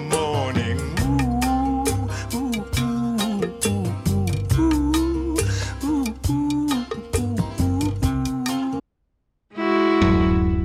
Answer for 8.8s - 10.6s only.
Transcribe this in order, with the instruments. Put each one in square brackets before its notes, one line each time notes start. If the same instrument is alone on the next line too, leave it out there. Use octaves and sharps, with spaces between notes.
[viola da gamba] G#3 E4 F#4
[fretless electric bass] D1 F#2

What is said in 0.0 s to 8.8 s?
morning.